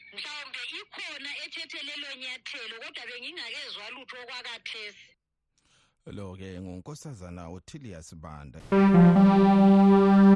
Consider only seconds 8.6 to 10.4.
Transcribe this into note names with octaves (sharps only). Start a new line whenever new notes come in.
G3
F3
G3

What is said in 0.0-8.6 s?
mhlawumbe ikhona ethethe lelo nyathelo kodwa bengingakezwa lutho okwakathesi lo-ke ngunkosazana otilius banda